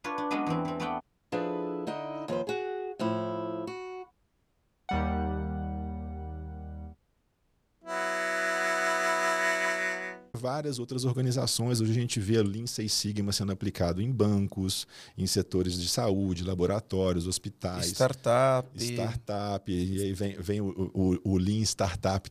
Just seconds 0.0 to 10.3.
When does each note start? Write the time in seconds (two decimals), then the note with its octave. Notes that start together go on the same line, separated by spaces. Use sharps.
0.04 D4 F4 B4 C#5
0.18 D4
0.31 F#3 G#3 B3 C#4 D4
0.46 E2 E3 C4
0.65 E3 C4
0.80 A3 B3 C4 D5 F#5 G5
1.32 F3 D4 E4 G#4 A4 B4
1.87 D3 D#4 E4 D#5
2.28 D#2 F3 B4 C5
2.47 F#4 G#4
2.99 A2 F3 E4
3.67 F#4
4.89 D#2 G3 F#5
7.84 F#3 B3 E4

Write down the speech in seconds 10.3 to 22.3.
várias outras organizações. Hoje a gente vê o Lean Six Sigma sendo aplicado em bancos, em setores de saúde, laboratórios, hospitais. Startup. Startup. E aí vem, vem o, o, o Lean Startup